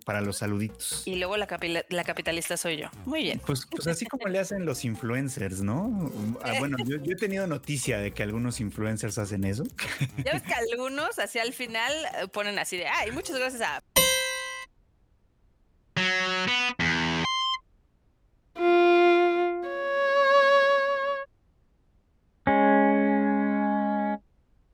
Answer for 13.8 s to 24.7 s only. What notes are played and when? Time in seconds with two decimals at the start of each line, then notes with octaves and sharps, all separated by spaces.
13.96 C5 B5
15.97 F#3
16.48 B3
16.80 E2
17.25 C6
18.59 F4
19.68 C#5
22.47 G#3 C#4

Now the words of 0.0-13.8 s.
para los saluditos. Y luego la, capitalista soy yo. Muy bien. Pues, pues así como le hacen los influencers, ¿no? Ah, bueno, yo, he tenido noticia de que algunos influencers hacen eso. Ya ves que algunos, así al final, eh, ponen así de, ay, muchas gracias a